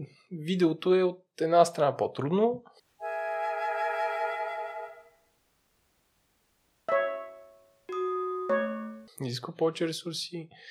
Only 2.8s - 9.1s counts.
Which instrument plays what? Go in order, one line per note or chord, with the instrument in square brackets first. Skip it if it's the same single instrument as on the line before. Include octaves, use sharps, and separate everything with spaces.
[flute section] G#4 A#4 E5 G#5
[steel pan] C#5 E5
[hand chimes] F#4 D#6
[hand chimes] A3 [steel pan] C#5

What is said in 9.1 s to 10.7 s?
изисква повече ресурси,